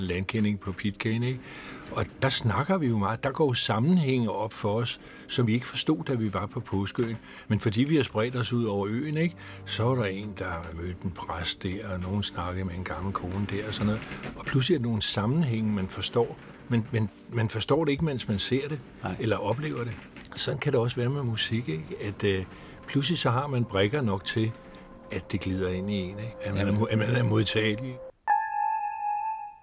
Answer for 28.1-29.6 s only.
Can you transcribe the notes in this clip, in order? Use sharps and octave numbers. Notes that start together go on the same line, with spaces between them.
G#5 A5